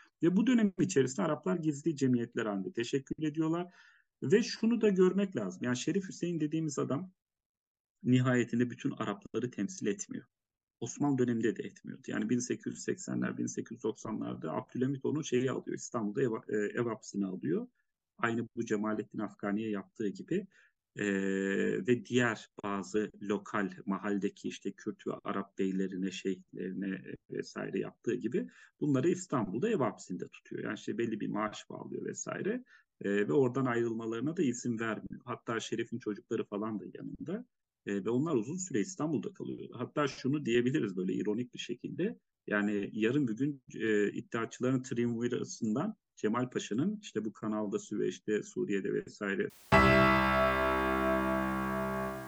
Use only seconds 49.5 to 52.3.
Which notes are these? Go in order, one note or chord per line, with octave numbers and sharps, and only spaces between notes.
C2 E5